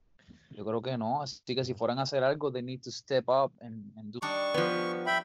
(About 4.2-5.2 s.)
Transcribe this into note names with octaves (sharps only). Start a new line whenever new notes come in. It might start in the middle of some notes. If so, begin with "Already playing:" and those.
G3 D4 D#4 C#6
F3 B3
E5 G5 B5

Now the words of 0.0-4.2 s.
Yo creo que no. Así que si fueran a hacer algo, they need to step up and, and do